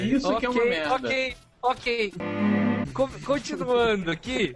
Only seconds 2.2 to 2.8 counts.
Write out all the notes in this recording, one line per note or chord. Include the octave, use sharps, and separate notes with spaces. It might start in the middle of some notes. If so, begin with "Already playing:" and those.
Already playing: G#2 F3 B3 D4
G#3